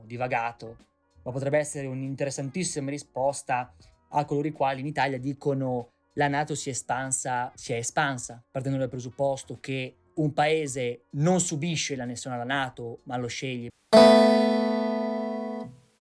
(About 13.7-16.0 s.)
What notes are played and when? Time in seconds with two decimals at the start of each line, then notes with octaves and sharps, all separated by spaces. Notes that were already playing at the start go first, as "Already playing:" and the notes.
13.93 A3 B3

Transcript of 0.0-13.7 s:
divagato, ma potrebbe essere un'interessantissima risposta a coloro i quali in Italia dicono la Nato si è espansa, si è espansa, partendo dal presupposto che un paese non subisce l'annessione alla Nato, ma lo sceglie